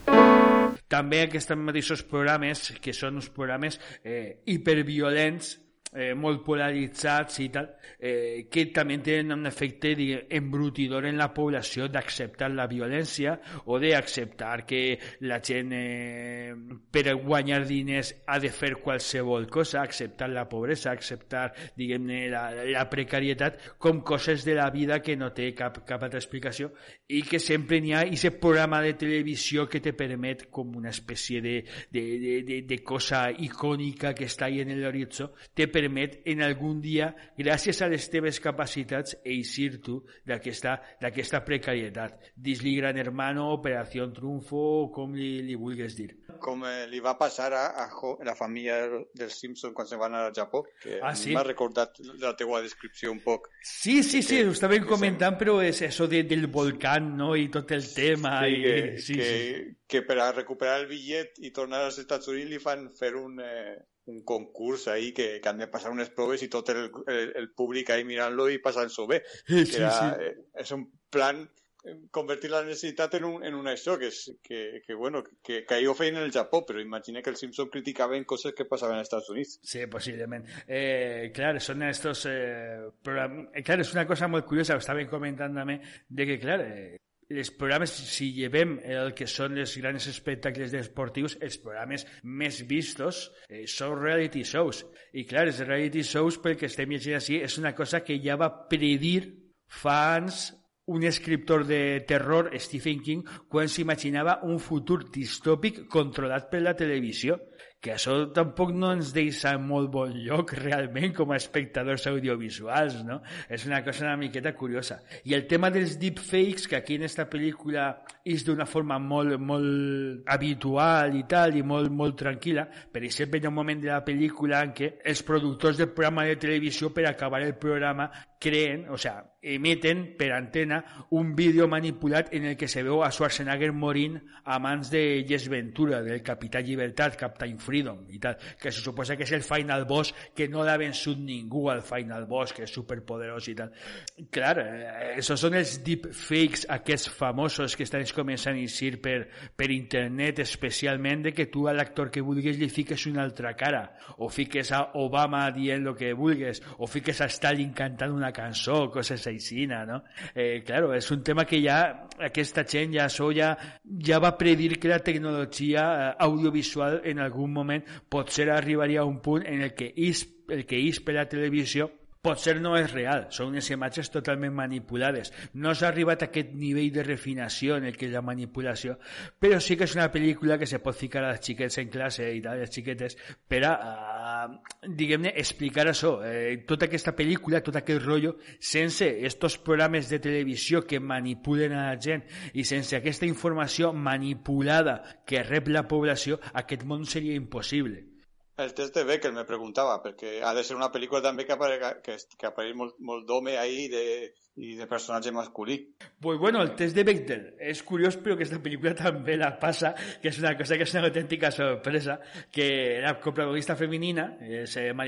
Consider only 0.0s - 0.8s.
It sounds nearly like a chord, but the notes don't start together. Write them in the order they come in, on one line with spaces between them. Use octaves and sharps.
C#4 A3 B3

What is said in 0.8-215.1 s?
També aquests mateixos programes, que són uns programes eh, hiperviolents, eh, molt polaritzats i tal, eh, que també tenen un efecte embrutidor en la població d'acceptar la violència o d'acceptar que la gent eh, per guanyar diners ha de fer qualsevol cosa, acceptar la pobresa, acceptar diguem-ne la, la precarietat com coses de la vida que no té cap, cap altra explicació i que sempre n'hi ha aquest programa de televisió que te permet com una espècie de, de, de, de, de cosa icònica que està ahí en l'horitzó, te permet permet en algun dia, gràcies a les teves capacitats, eixir tu d'aquesta precarietat. Dis-li Gran Hermano, Operació Triunfo, com li, li vulguis dir. Com eh, li va passar a, a la família dels Simpsons quan se van anar al Japó, que ah, sí? m'ha recordat la teua descripció un poc. Sí, sí, sí, ho estàvem comentant, però és això de, del volcán, no?, i tot el tema. Sí, i, que, sí, que, sí. que per a recuperar el bitllet i tornar als Estats Units li fan fer un, eh, un concurs ahí que, que han de passar unes proves i tot el, el, el públic ahí mirant-lo i passant-s'ho bé. Sí, que era, sí. eh, és un plan eh, convertir la necessitat en, un, en una això, que, és, que, que, bueno, que, que ho feien en el Japó, però imagina que els Simpsons criticaven coses que passaven als Estats Units. Sí, posiblement. Eh, clar, són estos... Eh, program... eh, clar, és una cosa molt curiosa, ho estaven comentant també, de que, clar, eh, els programes, si llevem el que són els grans espectacles esportius, els programes més vistos eh, són reality shows. I clar, els reality shows, pel que estem llegint així, és una cosa que ja va predir fa anys un escriptor de terror, Stephen King, quan s'imaginava un futur distòpic controlat per la televisió que això tampoc no ens deixa en molt bon lloc realment com a espectadors audiovisuals, no? És una cosa una miqueta curiosa. I el tema dels deepfakes, que aquí en esta pel·lícula és d'una forma molt, molt habitual i tal, i molt, molt tranquil·la, per exemple, hi ha un moment de la pel·lícula en què els productors del programa de televisió per acabar el programa creen, o sea, emeten per antena un vídeo manipulat en el que se veu a Schwarzenegger morint a mans de Jess Ventura, del Capità Llibertat, Captain Freedom i tal, que se suposa que és el final boss que no l'ha vençut ningú al final boss, que és superpoderós i tal. Clar, eh, esos són els deepfakes aquests famosos que estan començant a eixir per, per internet, especialment de que tu a l'actor que vulguis li fiques una altra cara, o fiques a Obama dient el que vulguis, o fiques a Stalin cantant una cançó, coses així, no? Eh, claro, és un tema que ja aquesta gent ja, això ja, ja va predir que la tecnologia eh, audiovisual en algun moment potser arribaria a un punt en el que és, el que és per la televisió potser no és real, són unes imatges totalment manipulades. No s'ha arribat a aquest nivell de refinació en el que és la manipulació, però sí que és una pel·lícula que se pot ficar als xiquets en classe i tal, les xiquetes, per a, uh, diguem-ne, explicar això. Eh, tota aquesta pel·lícula, tot aquest rotllo, sense estos programes de televisió que manipulen a la gent i sense aquesta informació manipulada que rep la població, aquest món seria impossible. El test de Beckel me preguntava, perquè ha de ser una pel·lícula també que aparega, que, que apareix molt, ahí de, de personatge masculí. Pues bueno, el test de Bechdel és curiós, però que aquesta pel·lícula també la passa, que és una cosa que és una autèntica sorpresa, que la coprotagonista femenina, és eh,